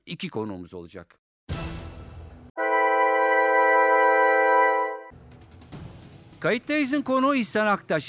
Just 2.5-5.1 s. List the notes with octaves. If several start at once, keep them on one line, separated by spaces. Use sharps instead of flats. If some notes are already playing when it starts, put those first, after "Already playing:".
E4 A4 B4 C5 G5 B5